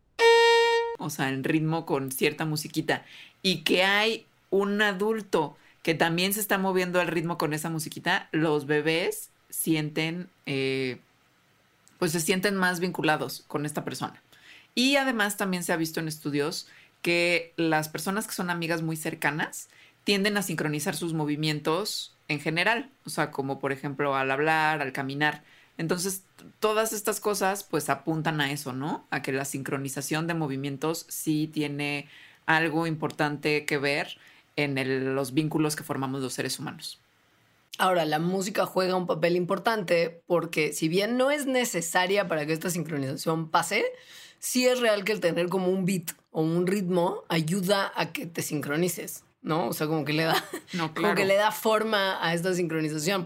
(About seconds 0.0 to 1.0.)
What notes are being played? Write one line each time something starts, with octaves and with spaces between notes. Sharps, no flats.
A#4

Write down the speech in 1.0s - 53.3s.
O sea, en ritmo con cierta musiquita, y que hay un adulto que también se está moviendo al ritmo con esa musiquita, los bebés sienten, eh, pues se sienten más vinculados con esta persona. Y además también se ha visto en estudios que las personas que son amigas muy cercanas tienden a sincronizar sus movimientos en general, o sea, como por ejemplo al hablar, al caminar. Entonces, todas estas cosas pues apuntan a eso, ¿no? A que la sincronización de movimientos sí tiene algo importante que ver en los vínculos que formamos los seres humanos. Ahora, la música juega un papel importante porque si bien no es necesaria para que esta sincronización pase, sí es real que el tener como un beat o un ritmo ayuda a que te sincronices, ¿no? O sea, como que le da, No, como que le da forma a esta sincronización,